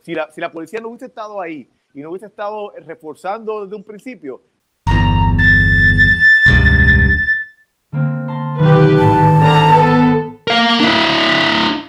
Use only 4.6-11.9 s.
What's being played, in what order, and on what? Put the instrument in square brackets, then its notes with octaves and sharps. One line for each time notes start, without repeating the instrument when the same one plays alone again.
[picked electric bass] G1 E2 [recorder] A#5
[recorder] A6
[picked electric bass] E1 C#2 G2
[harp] D3 A#3 C4
A5 A#5 C6
[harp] B1 D#3 [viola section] G4 B4
[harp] G#1 A2 [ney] A5
[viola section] D3 A#5 [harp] C4 A#4
[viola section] B3 A4
[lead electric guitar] A#4 F5
D4 E4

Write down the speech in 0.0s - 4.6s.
Si la, si la policía no hubiese estado ahí y no hubiese estado reforzando desde un principio,